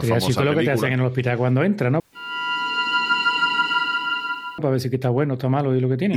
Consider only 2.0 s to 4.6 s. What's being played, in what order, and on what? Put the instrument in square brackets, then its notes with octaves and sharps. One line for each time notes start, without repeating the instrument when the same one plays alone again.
[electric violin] B5 F6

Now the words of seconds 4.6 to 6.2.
Para ver si está bueno, está malo y lo que tiene.